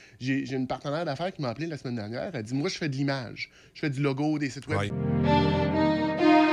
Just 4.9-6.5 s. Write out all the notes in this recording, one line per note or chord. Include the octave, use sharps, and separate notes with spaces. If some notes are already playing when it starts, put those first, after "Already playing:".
Already playing: F2 C3 D#3 G3 A#3
D4
D#4
D#4 F4